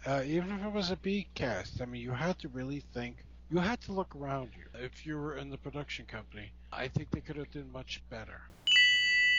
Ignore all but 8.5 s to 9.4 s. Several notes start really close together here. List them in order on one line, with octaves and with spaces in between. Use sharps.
F#7 E7 B6